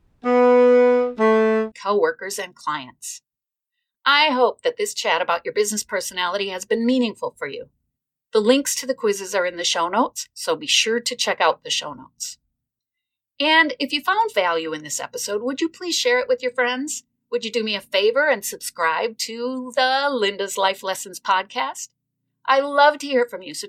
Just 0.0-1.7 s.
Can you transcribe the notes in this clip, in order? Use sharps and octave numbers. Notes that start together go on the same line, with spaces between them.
B3
A3